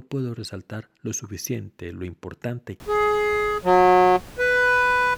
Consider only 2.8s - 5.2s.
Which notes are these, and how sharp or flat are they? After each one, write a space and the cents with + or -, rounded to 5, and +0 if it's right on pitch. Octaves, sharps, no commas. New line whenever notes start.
G#4 +15
F#3 -25
B4 +5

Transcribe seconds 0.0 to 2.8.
puedo resaltar lo suficiente, lo importante